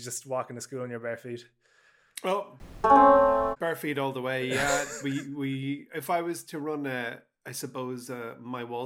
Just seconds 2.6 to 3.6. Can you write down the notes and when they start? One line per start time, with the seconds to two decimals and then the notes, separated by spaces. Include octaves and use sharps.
2.84 A3
2.90 C#4
2.96 C4